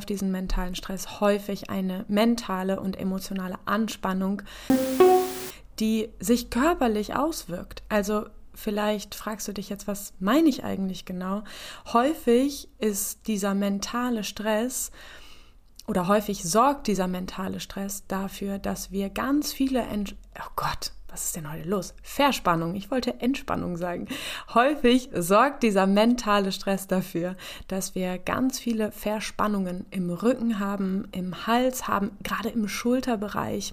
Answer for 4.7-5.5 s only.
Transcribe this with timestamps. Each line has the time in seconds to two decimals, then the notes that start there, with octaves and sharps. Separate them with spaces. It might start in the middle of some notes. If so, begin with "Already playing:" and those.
Already playing: C4
5.00 F#4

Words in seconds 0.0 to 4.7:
auf diesen mentalen Stress häufig eine mentale und emotionale Anspannung,